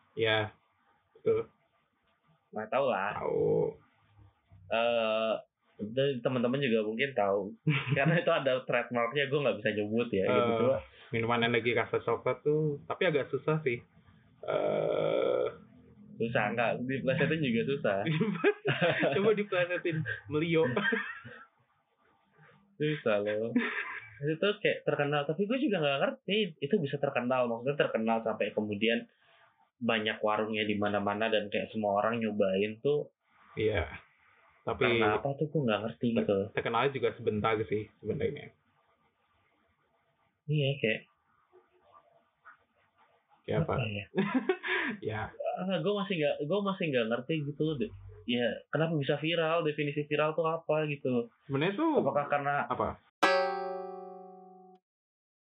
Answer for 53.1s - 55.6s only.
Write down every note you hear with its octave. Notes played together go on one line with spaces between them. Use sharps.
F#3 G4 C#5